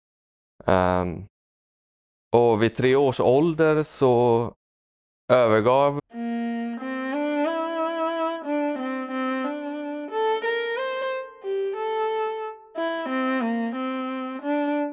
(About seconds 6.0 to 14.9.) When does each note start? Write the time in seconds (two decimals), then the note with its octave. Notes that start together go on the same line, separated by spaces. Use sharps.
6.14 A#3
6.80 C4
7.13 D4
7.46 E4
8.45 D4
8.79 C4
9.12 C4
9.45 D4
10.11 A4
10.45 A#4
10.77 C5
11.44 G4
11.77 A4
12.77 E4
13.09 C4
13.42 A#3
13.76 C4
14.42 D4